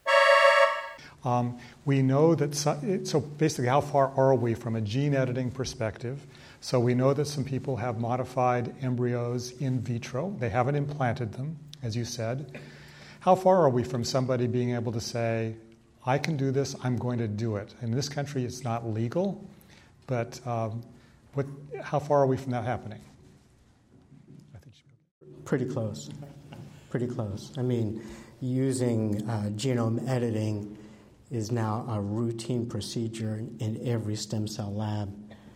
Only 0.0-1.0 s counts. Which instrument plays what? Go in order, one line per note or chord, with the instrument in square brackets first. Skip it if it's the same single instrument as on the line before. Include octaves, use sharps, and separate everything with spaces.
[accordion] C#5 D5 E5 A#5 C#6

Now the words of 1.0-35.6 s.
Um, we know that, so, so, basically, how far are we from a gene editing perspective? So, we know that some people have modified embryos in vitro, they haven't implanted them, as you said. How far are we from somebody being able to say, I can do this, I'm going to do it? In this country, it's not legal, but um, what, how far are we from that happening? Pretty close. Pretty close. I mean, using uh, genome editing is now a routine procedure in every stem cell lab